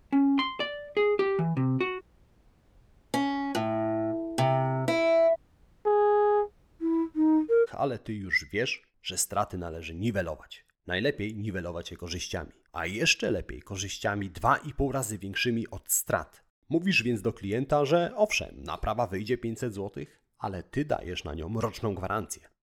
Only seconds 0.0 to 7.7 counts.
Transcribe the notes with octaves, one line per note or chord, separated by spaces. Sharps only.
C#4
C6
D5
G#4
G4
E3
C3
F#4
C#4
A2
C3
E4
G#4
E4
D#4
A#4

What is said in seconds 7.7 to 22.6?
ale ty już wiesz, że straty należy niwelować. Najlepiej niwelować je korzyściami, a jeszcze lepiej korzyściami 2,5 razy większymi od strat. Mówisz więc do klienta, że owszem, naprawa wyjdzie 500 zł, ale ty dajesz na nią roczną gwarancję.